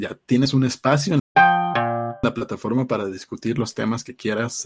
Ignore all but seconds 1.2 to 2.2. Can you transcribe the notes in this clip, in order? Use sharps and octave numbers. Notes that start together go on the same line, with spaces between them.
F3 G5
A#2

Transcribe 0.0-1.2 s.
ya tienes un espacio en